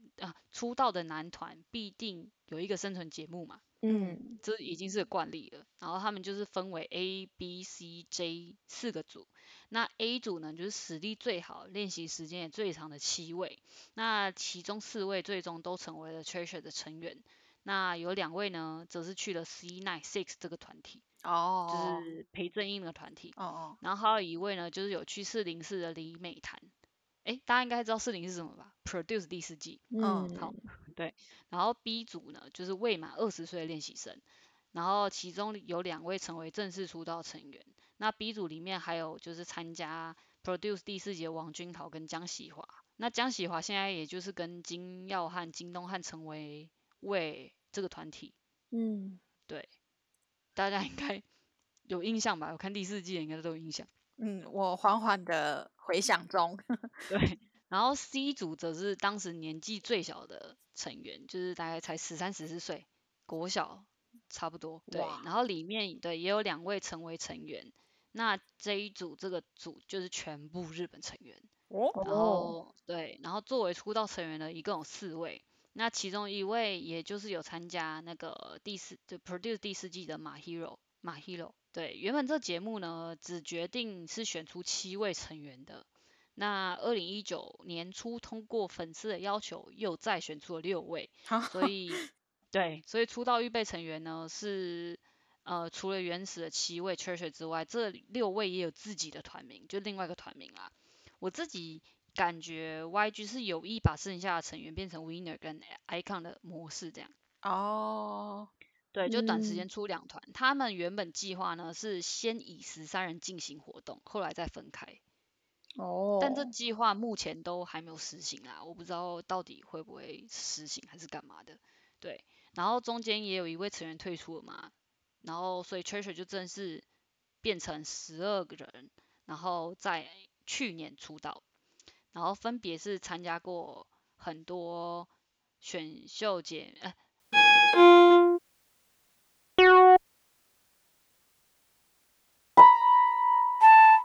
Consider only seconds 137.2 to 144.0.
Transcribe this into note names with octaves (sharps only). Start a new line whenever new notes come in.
G#5
F4
F#4
A#5 B5
A5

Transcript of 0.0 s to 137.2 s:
啊出道的男团必定有一个生存节目嘛，嗯，这已经是惯例了。然后他们就是分为 A、B、C、J 四个组，那 A 组呢就是实力最好、练习时间也最长的七位，那其中四位最终都成为了 Treasure 的成员。那有两位呢，则是去了 C Nine Six 这个团体，哦，就是裴正英的团体，哦哦，然后还有一位呢，就是有去四零四的李美潭，哎，大家应该知道四零是什么吧？Produce 第四季，嗯，好，对，然后 B 组呢，就是未满二十岁的练习生，然后其中有两位成为正式出道成员，那 B 组里面还有就是参加 Produce 第四季的王君豪跟江喜华，那江喜华现在也就是跟金耀汉、金东汉成为。为这个团体，嗯，对，大家应该有印象吧？我看第四季应该都有印象。嗯，我缓缓的回想中。对，然后 C 组则是当时年纪最小的成员，就是大概才十三十四岁，国小差不多。对，然后里面对也有两位成为成员。那这一组这个组就是全部日本成员。哦。然后对，然后作为出道成员的，一共有四位。那其中一位，也就是有参加那个第四，就 produce 第四季的马 hero，马 hero，对，原本这节目呢，只决定是选出七位成员的，那二零一九年初通过粉丝的要求，又再选出了六位，所以，对，所以出道预备成员呢是，呃，除了原始的七位 treasure 之外，这六位也有自己的团名，就另外一个团名啦，我自己。感觉 YG 是有意把剩下的成员变成 Winner 跟 Icon 的模式这样。哦，对，就短时间出两团。他们原本计划呢是先以十三人进行活动，后来再分开。哦。但这计划目前都还没有实行啊，我不知道到底会不会实行还是干嘛的。对，然后中间也有一位成员退出了嘛，然后所以 Treasure 就正式 变成十二个人，然后在去年出道。然后分别是参加过很多选秀节，呃，